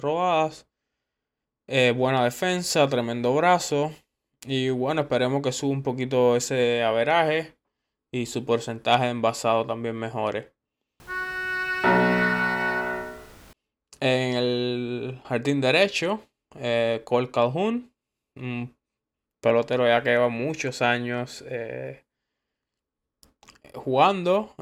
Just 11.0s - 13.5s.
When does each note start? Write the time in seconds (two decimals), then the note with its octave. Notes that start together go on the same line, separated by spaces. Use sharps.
11.09 F#4
11.84 B1